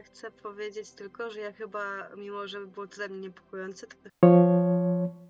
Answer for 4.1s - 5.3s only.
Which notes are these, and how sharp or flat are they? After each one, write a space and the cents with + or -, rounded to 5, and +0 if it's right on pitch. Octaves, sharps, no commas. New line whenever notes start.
F3 +0 C#5 +0